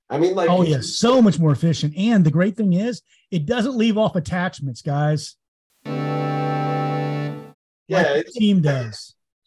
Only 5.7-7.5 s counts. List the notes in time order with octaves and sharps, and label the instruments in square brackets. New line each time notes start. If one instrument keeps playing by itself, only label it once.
[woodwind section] G2 B2 C4 [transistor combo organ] D3 A3